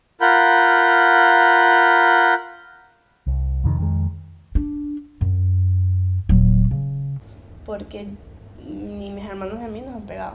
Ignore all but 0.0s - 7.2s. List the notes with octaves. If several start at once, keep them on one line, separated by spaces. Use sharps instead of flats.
F4 A#4 F#5 B5 G6
C2
F2 C3 D#3
F2 D#3 G#3
D4
F#2
D#1 F#3
C#3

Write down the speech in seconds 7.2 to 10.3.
Porque ni mis hermanos ni a mí nos han pegado.